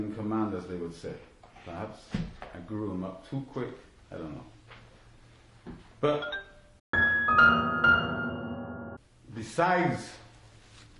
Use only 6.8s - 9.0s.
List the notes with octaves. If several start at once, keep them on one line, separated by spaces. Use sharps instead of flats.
G#6
D#6
F6
F6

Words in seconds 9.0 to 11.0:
besides